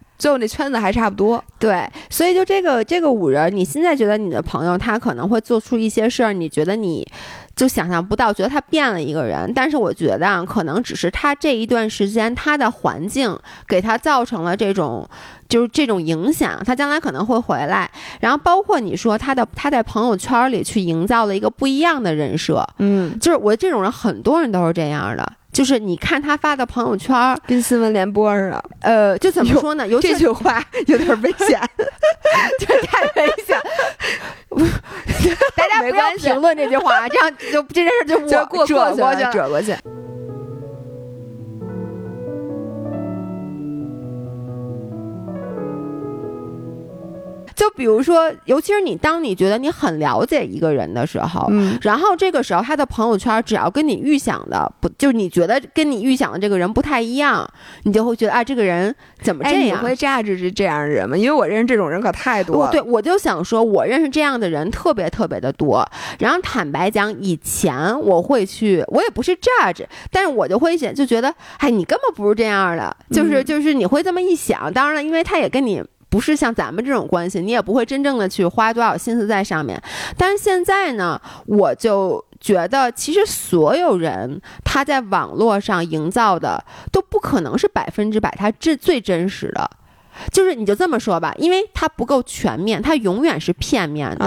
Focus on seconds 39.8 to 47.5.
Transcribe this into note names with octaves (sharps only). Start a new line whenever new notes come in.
B2 A4
B4
B2 A4
A4
C#3 G#4
A4
C#3 A4
C#5
B2 B4
B2
A2
A2
F#3 A4
B4
A4
F#3 B4
A4
B2 B4
D4
A2 C#5
D4
D5
F#3 E5
F#3
D3
D3
B2
B2
B2
B2
A2
E4
F#3
D5
F#3 C#5
B4
A4
D3 G#4
E4
B2 G#4
B2 G#4
E3 B4
E3
F#3 C#5
D5
F#3 C#5
D5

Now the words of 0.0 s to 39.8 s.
最后那圈子还差不多，对，所以就这个这个五人，你现在觉得你的朋友他可能会做出一些事儿，你觉得你。就想象不到，觉得他变了一个人。但是我觉得啊，可能只是他这一段时间他的环境给他造成了这种，就是这种影响。他将来可能会回来。然后包括你说他的他在朋友圈里去营造了一个不一样的人设，嗯，就是我这种人很多人都是这样的。就是你看他发的朋友圈，跟新闻联播似的。呃，就怎么说呢？尤其这句话 有点危险，这太危险。大家不要评论这句话，这样就这件事就就过过去了，折过去。